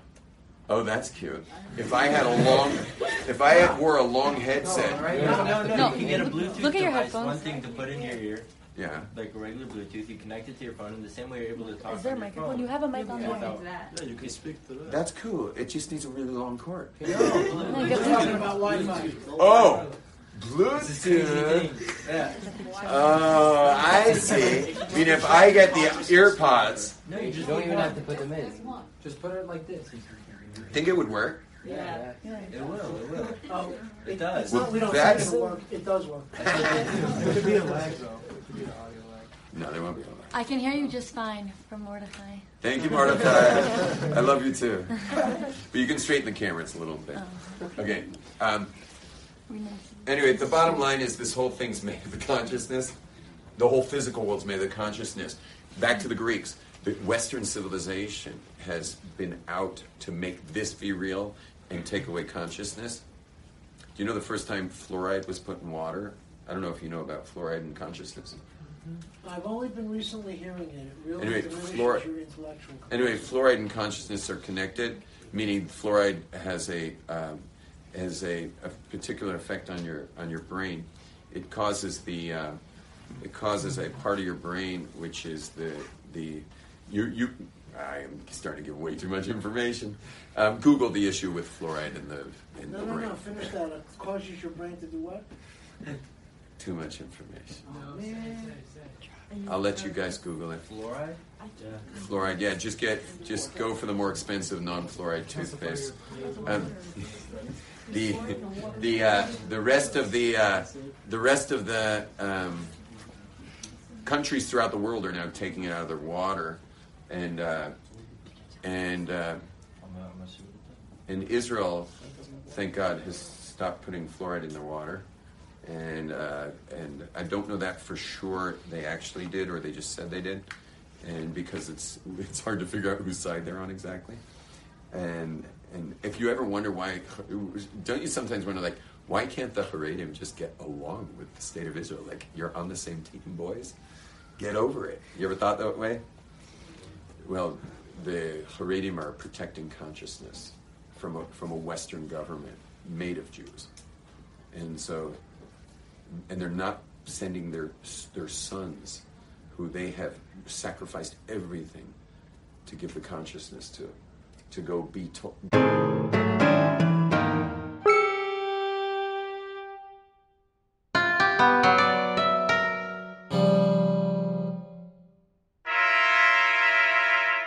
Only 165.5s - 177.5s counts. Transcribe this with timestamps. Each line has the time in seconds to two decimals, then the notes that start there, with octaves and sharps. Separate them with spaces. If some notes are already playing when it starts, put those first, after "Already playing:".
165.53 A2 C3 D#3 C4 G#4
166.13 G#2 F#3 A3
166.40 D#3 G#3 C#4 D4 E4
166.80 E3
167.11 E2 G#2 D#3 A#3 D#4 G5
167.86 G4 G#4 E6 C#7
170.95 F4
171.20 G4
171.39 B3
171.63 F#3
171.78 D5
172.17 E5
172.49 A#4
173.31 C#3 F3 G3
175.68 E4 F4 A#4 C#5 E5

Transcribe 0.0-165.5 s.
Oh, that's cute. If I had a long, if I had, wore a long headset, Right? No, no, no. No. You can get a Bluetooth Look at your device, headphones. one thing to put in your ear, yeah. like a regular Bluetooth. You connect it to your phone, and the same way you're able to talk Is there a your microphone? phone. You have a mic on Yeah, there. without- Yeah, you can speak to that. That's cool. It just needs a really long cord. No, No, Bluetooth. get We're talking about Wi-Fi. Oh, It's Bluetooth. Yeah. Oh, I see. I mean, if I get the ear pods, No, you just don't even have to put them in. Just put it like this. think it would work. Yeah. Yeah. It will. It will. Oh, It does. it's not, we don't think it'll work. It does work. it could be a lag though. It could be an audio lag. No, there won't be a lag. I can hear you just fine from Mordecai. Thank you, Mordecai. I love you too. But you can straighten the camera. It's a little bit. Okay. Um, anyway, the bottom line is this whole thing's made of the consciousness. The whole physical world's made of the consciousness. Back to the Greeks. The Western civilization has been out to make this be real and take away consciousness. Do you know the first time fluoride was put in water? I don't know if you know about fluoride and consciousness. I've only been recently hearing it. It really Anyway, fluoride- your intellectual. Anyway, fluoride and consciousness are connected, meaning fluoride has a um, has a, a particular effect on your on your brain. It causes the uh, it causes a part of your brain which is the the you you. I am starting to give way too much information. Um, Google the issue with fluoride in the in No, the no, brain. no. Finish that. It causes your brain to do what? Too much information. Oh, man. I'll let you guys Google it. Fluoride. Yeah. Fluoride, yeah. Just get, just go for the more expensive non-fluoride toothpaste. Um, the the uh, the rest of the uh, the rest of the um, countries throughout the world are now taking it out of their water, and uh, and uh, and Israel, thank God, has stopped putting fluoride in their water. And uh, and I don't know that for sure they actually did or they just said they did, and because it's it's hard to figure out whose side they're on exactly. And and if you ever wonder why, don't you sometimes wonder like why can't the Haredim just get along with the state of Israel? Like you're on the same team, boys. Get over it. You ever thought that way? Well, the Haredim are protecting consciousness from a, from a Western government made of Jews, and so, and they're not sending their their sons, who they have sacrificed everything to give the consciousness to, to go be to,